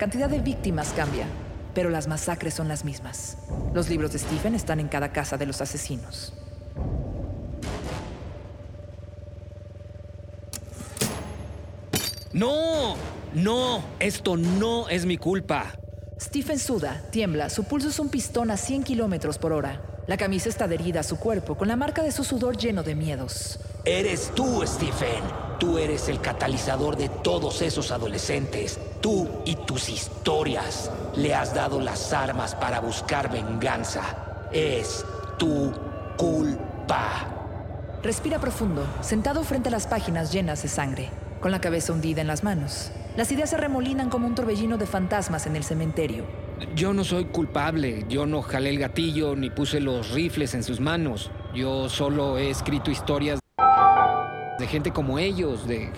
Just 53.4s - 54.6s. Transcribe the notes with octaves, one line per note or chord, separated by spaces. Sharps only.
G5 E6
G5 D6
F#5 D6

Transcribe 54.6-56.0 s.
de gente como ellos, de